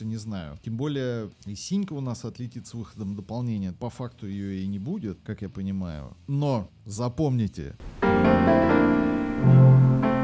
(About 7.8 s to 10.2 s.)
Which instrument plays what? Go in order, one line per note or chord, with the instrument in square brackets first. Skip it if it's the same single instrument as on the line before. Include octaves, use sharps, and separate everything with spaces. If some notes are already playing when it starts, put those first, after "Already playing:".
[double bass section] F2 D3 F3 [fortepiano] G3 A#3
[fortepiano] A3 C4
C4 E4
E4
A#3 D4
[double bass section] C3 F3 A3 C4
[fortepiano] A3 C4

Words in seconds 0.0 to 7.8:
не знаю. Тем более, и синька у нас отлетит с выходом дополнения. По факту ее и не будет, как я понимаю. Но запомните,